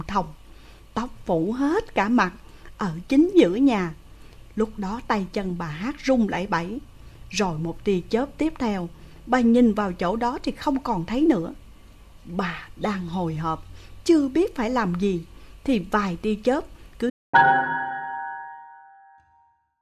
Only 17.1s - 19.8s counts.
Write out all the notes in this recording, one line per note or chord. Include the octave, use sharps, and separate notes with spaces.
G5 A#5 F#6 G#6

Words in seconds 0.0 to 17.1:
thòng Tóc phủ hết cả mặt Ở chính giữa nhà. Lúc đó tay chân bà hát rung lẩy bẩy. Rồi một tia chớp tiếp theo Bà nhìn vào chỗ đó thì không còn thấy nữa. Bà đang hồi hộp Chưa biết phải làm gì Thì vài tia chớp cứ